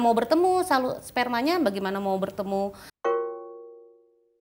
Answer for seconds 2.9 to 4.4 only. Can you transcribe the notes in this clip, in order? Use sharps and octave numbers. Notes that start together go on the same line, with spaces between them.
F4 F#4 A#4 C#5 G5 C#6